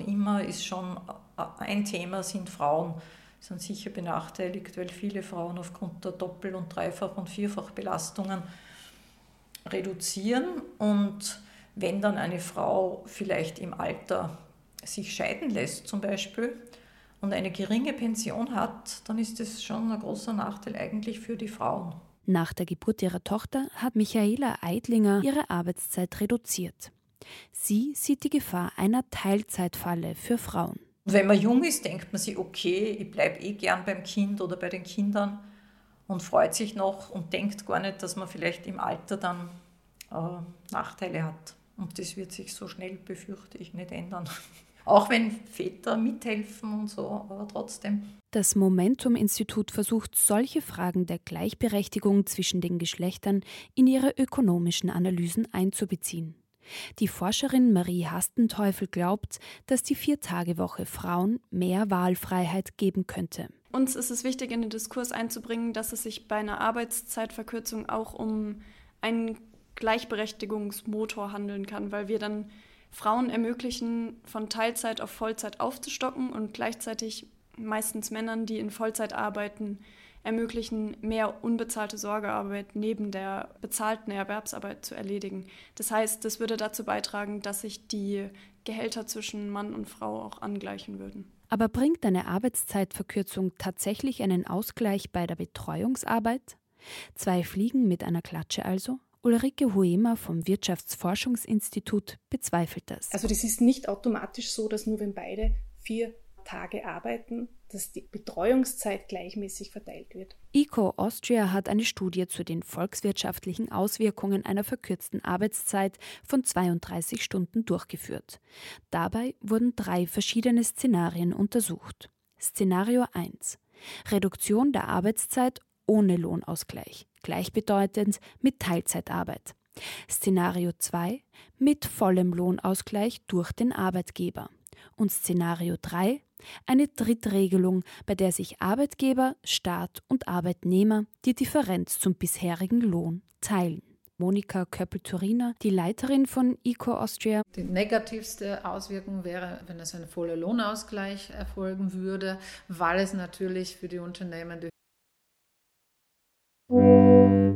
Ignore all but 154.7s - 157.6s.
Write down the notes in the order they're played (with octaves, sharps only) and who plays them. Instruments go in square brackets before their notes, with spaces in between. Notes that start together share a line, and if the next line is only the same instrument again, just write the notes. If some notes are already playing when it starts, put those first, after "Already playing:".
[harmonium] G2 [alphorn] B3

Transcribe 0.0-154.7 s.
immer, ist schon ein Thema, sind Frauen sind sicher benachteiligt, weil viele Frauen aufgrund der Doppel- und Dreifach- und Vierfachbelastungen reduzieren. Und wenn dann eine Frau vielleicht im Alter sich scheiden lässt zum Beispiel und eine geringe Pension hat, dann ist das schon ein großer Nachteil eigentlich für die Frauen. Nach der Geburt ihrer Tochter hat Michaela Eidlinger ihre Arbeitszeit reduziert. Sie sieht die Gefahr einer Teilzeitfalle für Frauen. Wenn man jung ist, denkt man sich, okay, ich bleibe eh gern beim Kind oder bei den Kindern und freut sich noch und denkt gar nicht, dass man vielleicht im Alter dann äh, Nachteile hat. Und das wird sich so schnell, befürchte ich, nicht ändern. Auch wenn Väter mithelfen und so, aber trotzdem. Das Momentum-Institut versucht, solche Fragen der Gleichberechtigung zwischen den Geschlechtern in ihre ökonomischen Analysen einzubeziehen. Die Forscherin Marie Hastenteufel glaubt, dass die Viertagewoche Frauen mehr Wahlfreiheit geben könnte. Uns ist es wichtig, in den Diskurs einzubringen, dass es sich bei einer Arbeitszeitverkürzung auch um einen Gleichberechtigungsmotor handeln kann, weil wir dann Frauen ermöglichen, von Teilzeit auf Vollzeit aufzustocken und gleichzeitig meistens Männern, die in Vollzeit arbeiten, ermöglichen, mehr unbezahlte Sorgearbeit neben der bezahlten Erwerbsarbeit zu erledigen. Das heißt, das würde dazu beitragen, dass sich die Gehälter zwischen Mann und Frau auch angleichen würden. Aber bringt eine Arbeitszeitverkürzung tatsächlich einen Ausgleich bei der Betreuungsarbeit? Zwei Fliegen mit einer Klatsche also? Ulrike Huemer vom Wirtschaftsforschungsinstitut bezweifelt das. Also das ist nicht automatisch so, dass nur wenn beide vier Tage arbeiten, dass die Betreuungszeit gleichmäßig verteilt wird. ICO Austria hat eine Studie zu den volkswirtschaftlichen Auswirkungen einer verkürzten Arbeitszeit von 32 Stunden durchgeführt. Dabei wurden drei verschiedene Szenarien untersucht. Szenario 1 Reduktion der Arbeitszeit ohne Lohnausgleich, gleichbedeutend mit Teilzeitarbeit. Szenario 2 mit vollem Lohnausgleich durch den Arbeitgeber. Und Szenario 3 eine Drittregelung, bei der sich Arbeitgeber, Staat und Arbeitnehmer die Differenz zum bisherigen Lohn teilen. Monika Köppel-Turiner, die Leiterin von Eco Austria. Die negativste Auswirkung wäre, wenn es ein voller Lohnausgleich erfolgen würde, weil es natürlich für die Unternehmen die